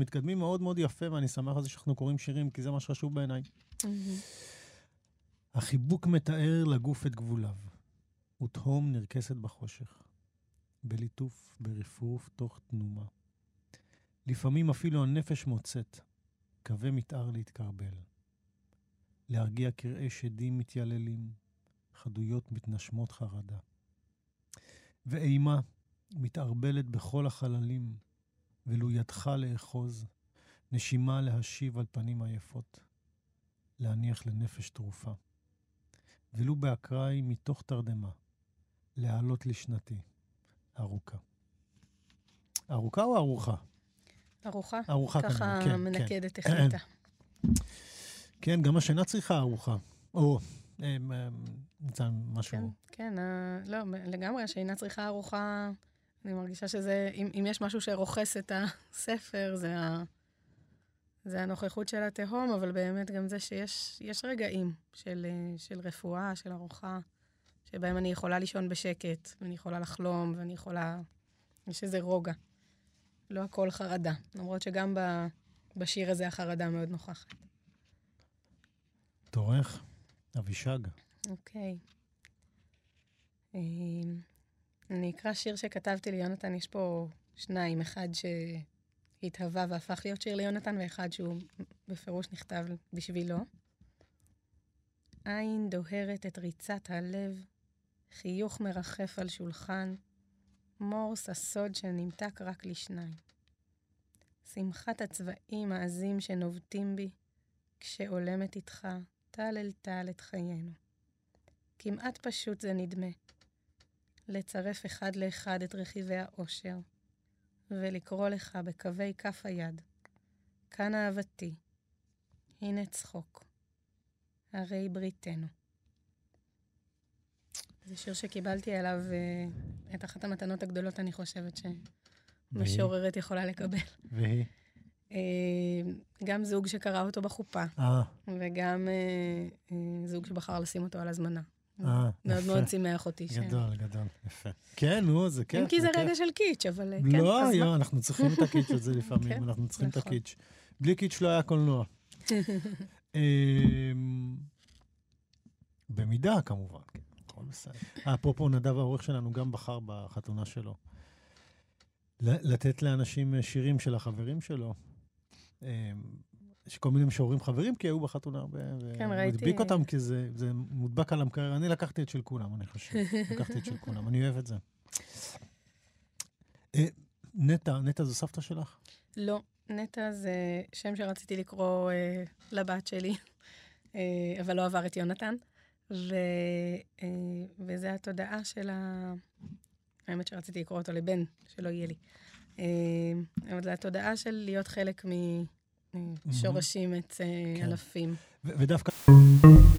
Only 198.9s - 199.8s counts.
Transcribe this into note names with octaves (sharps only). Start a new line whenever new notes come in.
C#3
D#3
F1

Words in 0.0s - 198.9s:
מתקדמים מאוד מאוד יפה, ואני שמח על זה שאנחנו קוראים שירים, כי זה מה שחשוב בעיניי. החיבוק מתאר לגוף את גבוליו, ותהום נרקסת בחושך, בליטוף, ברפרוף, תוך תנומה. לפעמים אפילו הנפש מוצאת, קווי מתאר להתקרבל. להרגיע קרעי שדים מתייללים, חדויות מתנשמות חרדה. ואימה מתערבלת בכל החללים, ולו ידך לאחוז, נשימה להשיב על פנים עייפות, להניח לנפש תרופה. ולו באקראי מתוך תרדמה, להעלות לשנתי, ארוכה. ארוכה או ארוחה? ארוחה? ארוחה ככה כנראה, כן, כן. מנקדת החליטה. כן, גם השינה צריכה ארוחה. או, אה, אה, נמצא כן, משהו... כן, ה- לא, לגמרי, השינה צריכה ארוחה. אני מרגישה שזה, אם, אם יש משהו שרוכס את הספר, זה, ה, זה הנוכחות של התהום, אבל באמת גם זה שיש יש רגעים של, אה, של רפואה, של ארוחה, שבהם אני יכולה לישון בשקט, ואני יכולה לחלום, ואני יכולה... יש איזה רוגע. לא הכל חרדה, למרות שגם ב, בשיר הזה החרדה מאוד נוכחת. תורך, אבישג. אוקיי. אה, אני אקרא שיר שכתבתי ליונתן, יש פה שניים, אחד שהתהווה והפך להיות שיר ליונתן, ואחד שהוא בפירוש נכתב בשבילו. עין דוהרת את ריצת הלב, חיוך מרחף על שולחן, מורס הסוד שנמתק רק לשניים. שמחת הצבעים העזים שנובטים בי, כשעולמת איתך, טל אל טל את חיינו. כמעט פשוט זה נדמה, לצרף אחד לאחד את רכיבי האושר, ולקרוא לך בקווי כף היד, כאן אהבתי, הנה צחוק, הרי בריתנו. זה שיר שקיבלתי עליו uh, את אחת המתנות הגדולות, אני חושבת, שמשוררת יכולה לקבל. והיא? Uh, גם זוג שקרא אותו בחופה, אה, וגם זוג שבחר לשים אותו על הזמנה. אה, מאוד. מאוד שימח אותי. גדול, גדול, יפה. כן, נו, זה כיף. אם כי זה. רגע של קיץ', אבל כן, לא? יו, אנחנו צריכים את הקיץ' הזה לפעמים, כן, אנחנו צריכים את נכון. הקיץ'. בלי קיץ' לא היה קולנוע. אמ, במידה, כמובן, כן, הכל בסדר. אפרופו, נדב העורך שלנו גם בחר בחתונה שלו. לתת לאנשים אה, שירים של החברים שלו. אמ, יש כל מיני משוררים חברים, כי היו בחתונה הרבה, כן, והוא ראיתי- הדביק אותם, כי זה זה מודבק על המקרר. אני לקחתי את של כולם, אני חושב. לקחתי את של כולם, אני אוהב את זה. אה, נטע, נטע זו סבתא שלך? לא, נטע זה שם שרציתי לקרוא אה, לבת שלי, אה, אבל לא עבר את יונתן. ו, אה, וזה התודעה של ה... האמת שרציתי לקרוא אותו לבן, שלא יהיה לי. אה, אבל זה התודעה של להיות חלק משורשים את אה, כן. אלפים. ו- ודווקא